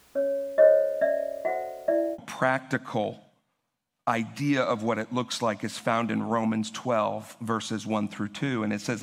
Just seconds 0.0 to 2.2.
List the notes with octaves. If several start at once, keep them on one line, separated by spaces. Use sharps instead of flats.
C#4 C#5
F#4 A4 C5 C#5 D#5
C#4 D5 E5
F#4 A4 C5 E5 F#5
E4 D5 E5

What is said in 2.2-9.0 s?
practical idea of what it looks like is found in Romans 12, verses 1 through 2. And it says,